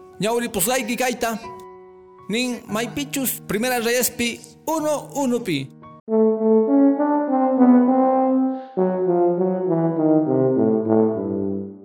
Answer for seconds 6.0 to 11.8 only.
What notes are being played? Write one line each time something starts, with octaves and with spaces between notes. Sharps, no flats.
A3
A3
C#4
D4
C4
B3
C4
F#3
F3
F#3
E3
D#3
C3
A2
A2
G2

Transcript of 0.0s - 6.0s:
ñauri puslaiki kaita. Nin maipichus, primera reyes pi, uno unupi.